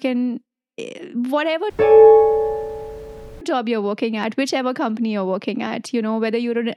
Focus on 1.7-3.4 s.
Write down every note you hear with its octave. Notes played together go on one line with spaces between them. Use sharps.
A4 C#5 D5 G#5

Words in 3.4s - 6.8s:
job you're working at whichever company you're working at you know whether you're an